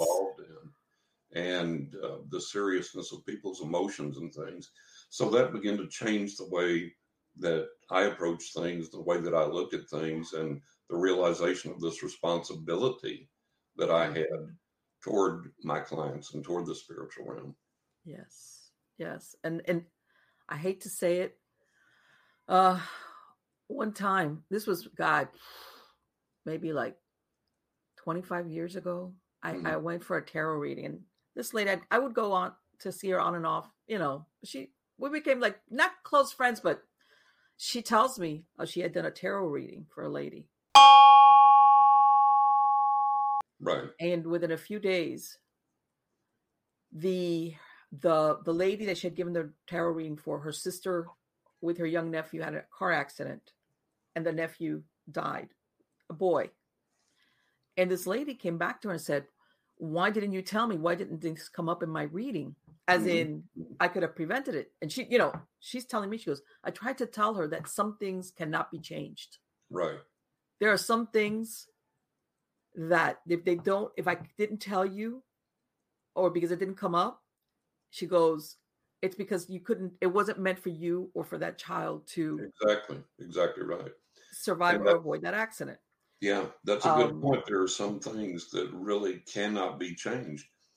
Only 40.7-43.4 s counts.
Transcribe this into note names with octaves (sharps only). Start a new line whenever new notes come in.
G#5 C#6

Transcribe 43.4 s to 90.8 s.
Right. and within a few days the the the lady that she had given the tarot reading for her sister with her young nephew had a car accident and the nephew died a boy and this lady came back to her and said why didn't you tell me why didn't this come up in my reading as Mhm. in i could have prevented it and she you know she's telling me she goes i tried to tell her that some things cannot be changed Right. there are some things that if they don't if i didn't tell you or because it didn't come up she goes it's because you couldn't it wasn't meant for you or for that child to Exactly. Exactly right. survive And or that- avoid that accident Yeah, that's a good Um, point. There are some things that really cannot be changed.